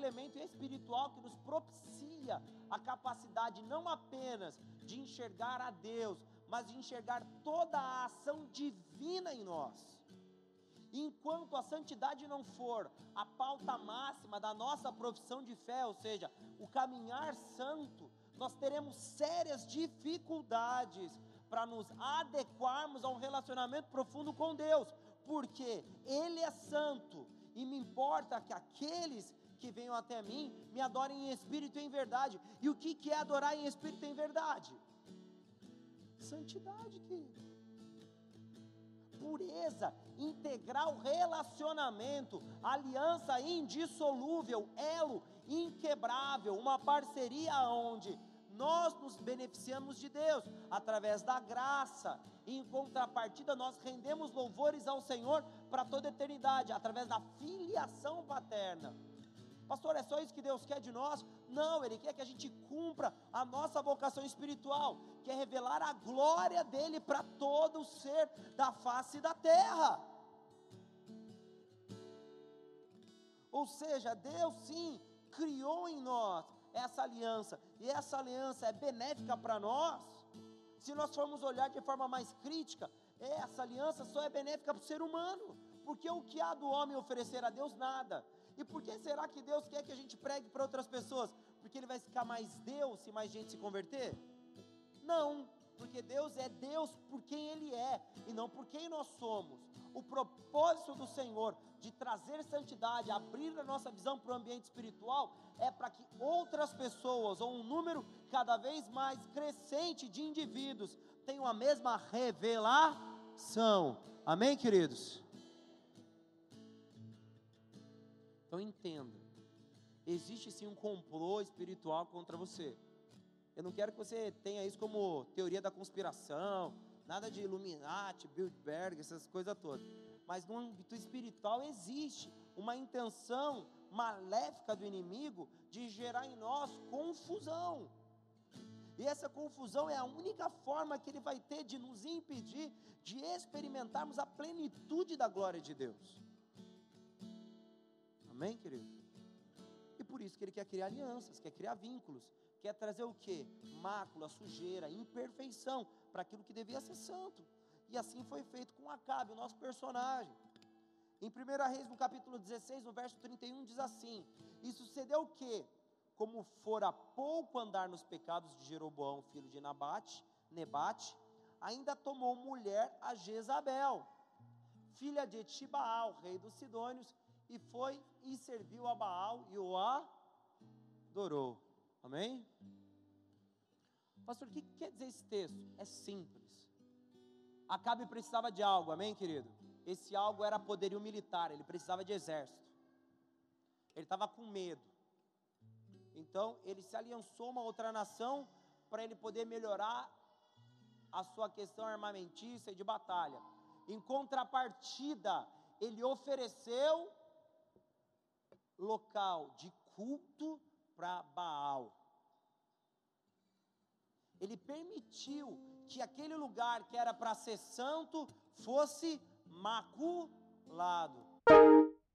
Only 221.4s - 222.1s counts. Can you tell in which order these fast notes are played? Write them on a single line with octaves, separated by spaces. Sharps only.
A#4 D#4 G#4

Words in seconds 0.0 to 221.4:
elemento espiritual que nos propicia a capacidade não apenas de enxergar a Deus, mas de enxergar toda a ação divina em nós. Enquanto a santidade não for a pauta máxima da nossa profissão de fé, ou seja, o caminhar santo, nós teremos sérias dificuldades para nos adequarmos a um relacionamento profundo com Deus, porque Ele é santo e me importa que aqueles que venham até mim me adorem em espírito e em verdade. E o que, que é adorar em espírito e em verdade? Santidade, querido. Pureza, integrar o relacionamento, aliança indissolúvel, elo inquebrável, uma parceria onde nós nos beneficiamos de Deus através da graça. E em contrapartida, nós rendemos louvores ao Senhor para toda a eternidade, através da filiação paterna. Pastor, é só isso que Deus quer de nós? Não, Ele quer que a gente cumpra a nossa vocação espiritual, que é revelar a glória dEle para todo o ser da face da terra. Ou seja, Deus sim criou em nós essa aliança, e essa aliança é benéfica para nós, se nós formos olhar de forma mais crítica, essa aliança só é benéfica para o ser humano, porque o que há do homem oferecer a Deus nada. E por que será que Deus quer que a gente pregue para outras pessoas? Porque ele vai ficar mais Deus se mais gente se converter? Não, porque Deus é Deus por quem Ele é e não por quem nós somos. O propósito do Senhor de trazer santidade, abrir a nossa visão para o ambiente espiritual, é para que outras pessoas, ou um número cada vez mais crescente de indivíduos, tenham a mesma revelação. Amém, queridos? Então entenda: existe sim um complô espiritual contra você. Eu não quero que você tenha isso como teoria da conspiração, nada de Illuminati, Bilderberg, essas coisas todas. Mas no âmbito espiritual existe uma intenção maléfica do inimigo de gerar em nós confusão. E essa confusão é a única forma que ele vai ter de nos impedir de experimentarmos a plenitude da glória de Deus. Amém, querido? E por isso que ele quer criar alianças, quer criar vínculos quer trazer o que? Mácula, sujeira, imperfeição para aquilo que devia ser santo. E assim foi feito com Acabe, o nosso personagem. Em 1 Reis, no capítulo 16, no verso 31, diz assim: E sucedeu o que? Como fora pouco andar nos pecados de Jeroboão, filho de Nabate, Nebate, ainda tomou mulher a Jezabel, filha de Etibaal, rei dos Sidônios, e foi e serviu a Baal e o adorou. Amém? Pastor, o que quer dizer esse texto? É simples. Acabe precisava de algo, amém, querido? esse algo era poderio militar, ele precisava de exército. Ele estava com medo. Então, ele se aliançou a uma outra nação para ele poder melhorar a sua questão armamentícia e de batalha. Em contrapartida, ele ofereceu local de culto para Baal. Ele permitiu que aquele lugar que era para ser santo fosse maculado.